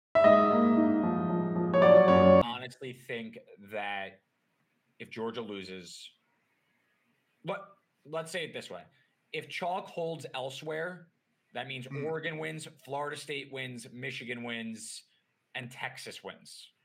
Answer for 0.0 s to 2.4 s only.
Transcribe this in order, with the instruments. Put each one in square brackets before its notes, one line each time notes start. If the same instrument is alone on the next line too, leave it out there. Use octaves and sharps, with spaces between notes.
[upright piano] E5
G#2 D#5
A#3
D#4
F3
F3
F3
C#5
F#3 D5
F#2 C#5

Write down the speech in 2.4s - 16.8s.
honestly think that if Georgia loses, what let's say it this way: if chalk holds elsewhere, that means mm. Oregon wins, Florida State wins, Michigan wins, and Texas wins.